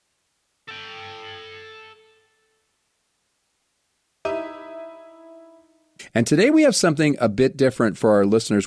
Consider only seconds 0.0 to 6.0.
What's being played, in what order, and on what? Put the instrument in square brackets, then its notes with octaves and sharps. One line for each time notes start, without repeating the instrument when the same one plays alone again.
[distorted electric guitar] A4 G5
[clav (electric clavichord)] D#4 [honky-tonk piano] E4 D#7 [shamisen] G4 B4 E5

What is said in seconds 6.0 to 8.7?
And today we have something a bit different for our listeners.